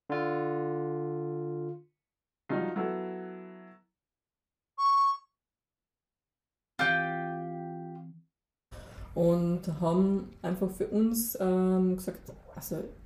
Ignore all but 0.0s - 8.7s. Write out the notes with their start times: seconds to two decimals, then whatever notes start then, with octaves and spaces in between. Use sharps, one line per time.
0.10 D3 F4
2.49 G2 F3 F#3 D#4 F4
2.76 F#3 B3 E4 A4
4.78 C#6
6.79 E3 C4 F4 G4 G5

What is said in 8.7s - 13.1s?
Und haben einfach für uns ähm, gesagt, also